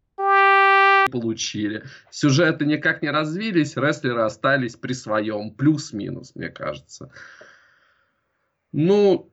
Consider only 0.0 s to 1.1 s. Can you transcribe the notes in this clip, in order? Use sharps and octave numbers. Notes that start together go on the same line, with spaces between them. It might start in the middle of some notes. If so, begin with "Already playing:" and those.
G4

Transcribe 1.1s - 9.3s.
получили. Сюжеты никак не развились, рестлеры остались при своем. Плюс-минус, мне кажется. Ну,